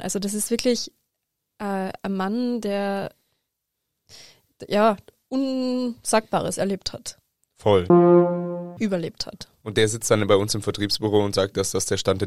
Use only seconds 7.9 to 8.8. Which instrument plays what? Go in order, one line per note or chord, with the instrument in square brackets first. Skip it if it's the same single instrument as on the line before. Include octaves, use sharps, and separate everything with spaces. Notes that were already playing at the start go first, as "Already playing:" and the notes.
Already playing: [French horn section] F3